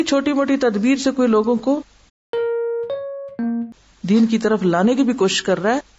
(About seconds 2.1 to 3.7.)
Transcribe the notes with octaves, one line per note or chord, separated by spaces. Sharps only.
A#4
C#5
A#3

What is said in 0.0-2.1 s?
چھوٹی موٹی تدبیر سے کوئی لوگوں کو